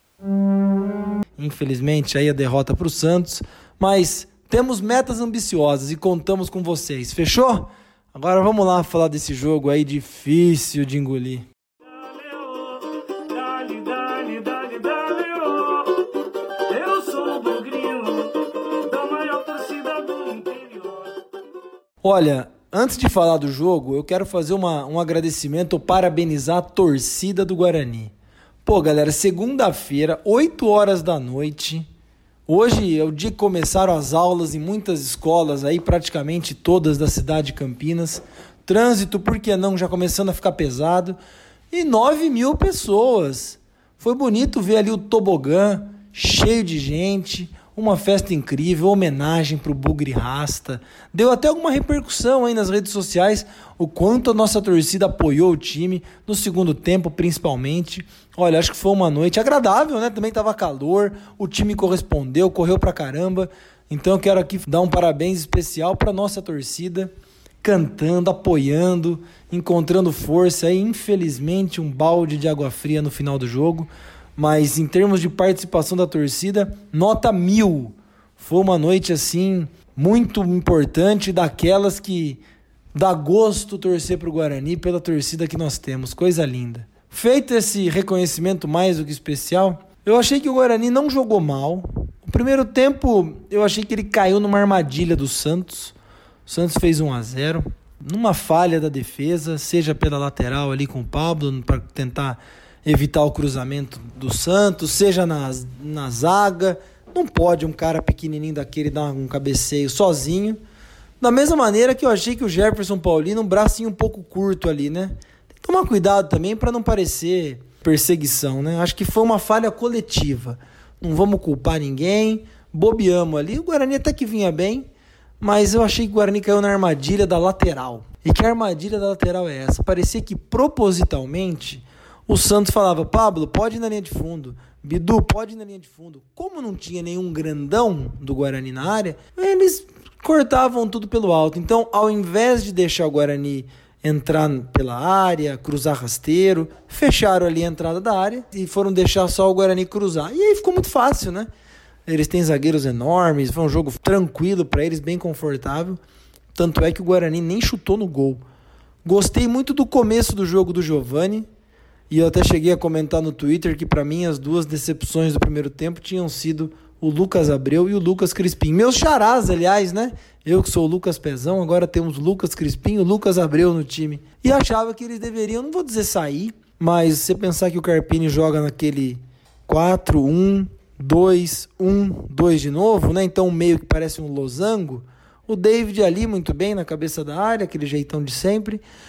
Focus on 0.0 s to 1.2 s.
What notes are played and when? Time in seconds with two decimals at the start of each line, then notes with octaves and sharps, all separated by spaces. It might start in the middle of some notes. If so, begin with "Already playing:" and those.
0.22 G3
0.83 G#3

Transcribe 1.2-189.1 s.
Infelizmente aí a derrota para o Santos, mas temos metas ambiciosas e contamos com vocês. Fechou? Agora vamos lá falar desse jogo aí difícil de engolir. Olha, Antes de falar do jogo, eu quero fazer uma, um agradecimento, parabenizar a torcida do Guarani. Pô, galera, segunda-feira, 8 horas da noite. Hoje é o dia que começaram as aulas em muitas escolas, aí praticamente todas da cidade de Campinas. Trânsito, por que não, já começando a ficar pesado. E 9 mil pessoas. Foi bonito ver ali o tobogã cheio de gente uma festa incrível, homenagem para o Bugre Rasta. Deu até alguma repercussão aí nas redes sociais o quanto a nossa torcida apoiou o time no segundo tempo, principalmente. Olha, acho que foi uma noite agradável, né? Também tava calor, o time correspondeu, correu pra caramba. Então eu quero aqui dar um parabéns especial para nossa torcida, cantando, apoiando, encontrando força aí, infelizmente um balde de água fria no final do jogo mas em termos de participação da torcida, nota mil. Foi uma noite assim muito importante, daquelas que dá gosto torcer para o Guarani pela torcida que nós temos, coisa linda. Feito esse reconhecimento mais do que especial, eu achei que o Guarani não jogou mal. O primeiro tempo eu achei que ele caiu numa armadilha do Santos. O Santos fez 1 a 0 numa falha da defesa, seja pela lateral ali com o Pablo para tentar evitar o cruzamento do Santos, seja na, na zaga. Não pode um cara pequenininho daquele dar um cabeceio sozinho. Da mesma maneira que eu achei que o Jefferson Paulino, um bracinho um pouco curto ali, né? Tem que tomar cuidado também para não parecer perseguição, né? Acho que foi uma falha coletiva. Não vamos culpar ninguém. Bobeamos ali. O Guarani até que vinha bem, mas eu achei que o Guarani caiu na armadilha da lateral. E que armadilha da lateral é essa? Parecia que propositalmente o Santos falava: Pablo, pode ir na linha de fundo. Bidu, pode ir na linha de fundo. Como não tinha nenhum grandão do Guarani na área, eles cortavam tudo pelo alto. Então, ao invés de deixar o Guarani entrar pela área, cruzar rasteiro, fecharam ali a entrada da área e foram deixar só o Guarani cruzar. E aí ficou muito fácil, né? Eles têm zagueiros enormes, foi um jogo tranquilo para eles, bem confortável. Tanto é que o Guarani nem chutou no gol. Gostei muito do começo do jogo do Giovani. E eu até cheguei a comentar no Twitter que para mim as duas decepções do primeiro tempo tinham sido o Lucas Abreu e o Lucas Crispim. Meus charás, aliás, né? Eu que sou o Lucas Pezão, agora temos o Lucas Crispim e o Lucas Abreu no time. E achava que eles deveriam, não vou dizer sair, mas você pensar que o Carpini joga naquele 4-1, 2, 1, 2 de novo, né? Então meio que parece um losango. O David ali muito bem na cabeça da área, aquele jeitão de sempre.